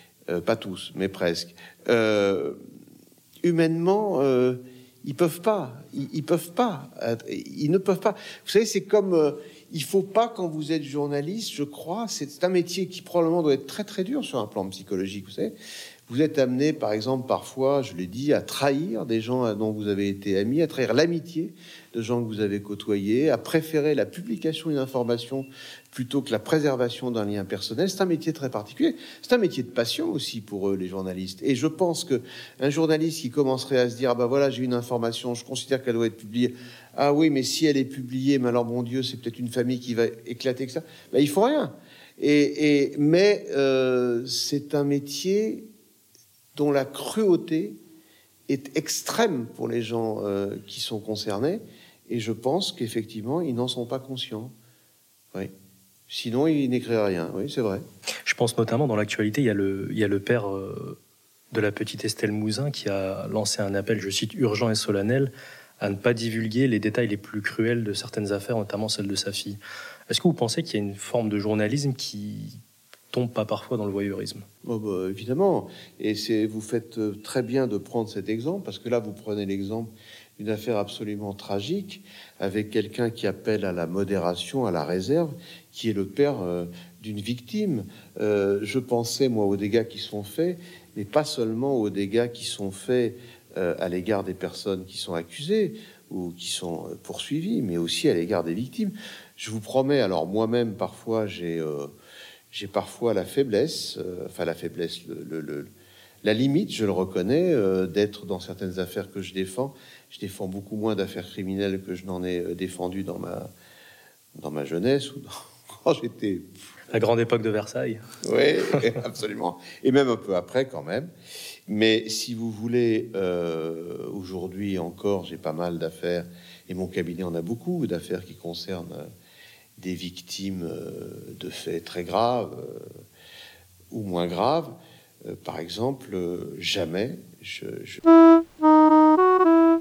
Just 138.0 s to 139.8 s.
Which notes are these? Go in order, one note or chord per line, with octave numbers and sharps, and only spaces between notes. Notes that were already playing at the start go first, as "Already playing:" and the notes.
E4
D#4
D#4
F#4
F#4
E4